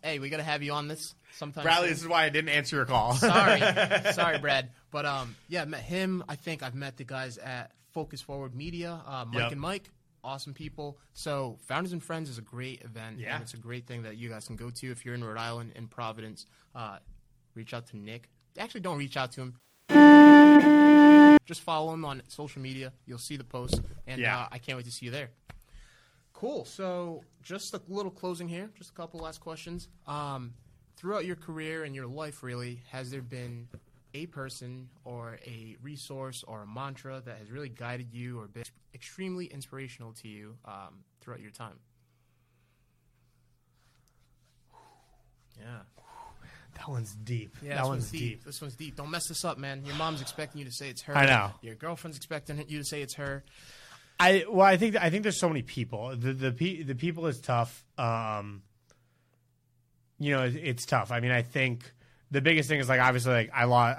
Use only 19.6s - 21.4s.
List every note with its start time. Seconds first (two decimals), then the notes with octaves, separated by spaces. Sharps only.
19.92 D4
20.62 D4